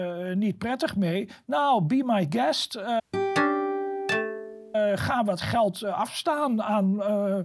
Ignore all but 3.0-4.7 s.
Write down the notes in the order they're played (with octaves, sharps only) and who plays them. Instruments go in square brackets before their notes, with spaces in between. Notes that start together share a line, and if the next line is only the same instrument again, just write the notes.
[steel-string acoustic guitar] G4
[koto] C#4 D4
A3 A5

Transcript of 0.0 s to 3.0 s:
niet prettig mee. Nou, be my guest.